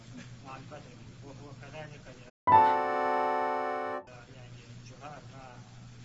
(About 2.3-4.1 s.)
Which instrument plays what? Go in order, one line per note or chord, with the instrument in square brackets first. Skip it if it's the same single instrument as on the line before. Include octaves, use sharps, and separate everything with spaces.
[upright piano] B5
[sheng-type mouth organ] C4 F#4 A4 D5 F#5 [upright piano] A5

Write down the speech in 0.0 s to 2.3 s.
مع البدر وهو كذلك